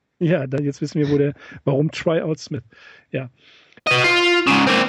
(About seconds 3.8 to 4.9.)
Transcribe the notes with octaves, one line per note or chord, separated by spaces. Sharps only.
B4 D#5
F4
G#2 C#3
A#3 C4